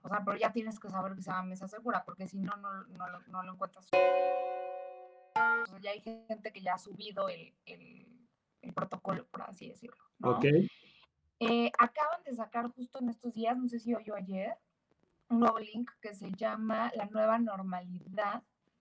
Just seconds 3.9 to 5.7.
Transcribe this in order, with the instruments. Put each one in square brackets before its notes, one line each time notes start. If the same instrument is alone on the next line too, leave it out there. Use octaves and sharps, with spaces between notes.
[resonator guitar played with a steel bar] F#4 C5 [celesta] C#5 D#7
[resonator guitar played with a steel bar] A#3 [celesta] A5 F6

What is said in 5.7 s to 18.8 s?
O sea, ya hay gente que ya ha subido el, protocolo, por así decirlo. Ok. Eh, acaban de sacar justo en estos días, no sé si oyó ayer, un nuevo link que se llama La Nueva Normalidad.